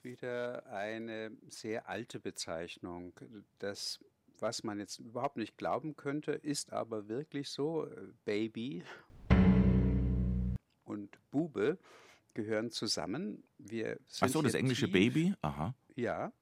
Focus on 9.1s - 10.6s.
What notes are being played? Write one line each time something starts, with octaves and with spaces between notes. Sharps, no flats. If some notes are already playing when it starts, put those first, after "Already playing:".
B1 F#2 G3